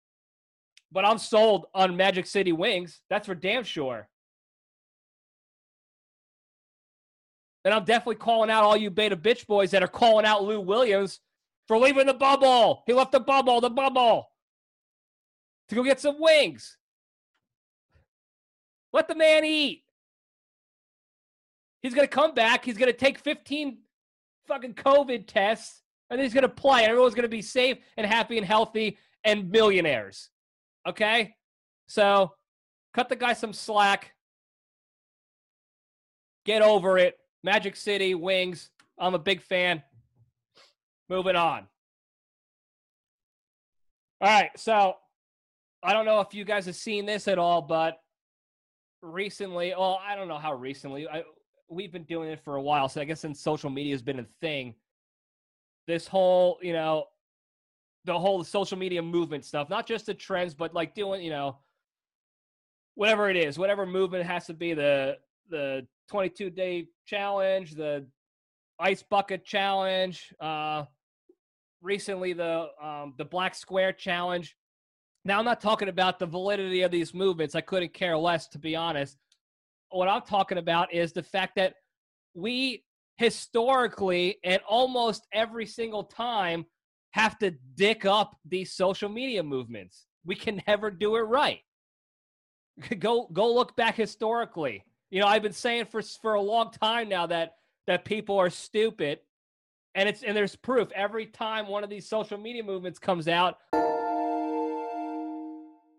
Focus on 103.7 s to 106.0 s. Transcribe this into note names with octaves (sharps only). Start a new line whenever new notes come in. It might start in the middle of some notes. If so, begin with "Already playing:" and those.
D#4 A#4 F5 A5